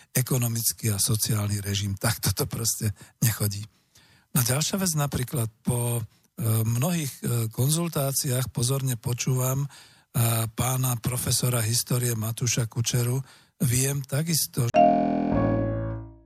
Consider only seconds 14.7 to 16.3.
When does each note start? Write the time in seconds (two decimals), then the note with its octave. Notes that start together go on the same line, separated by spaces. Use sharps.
14.74 E1 D#5 F5
15.31 A1 C#5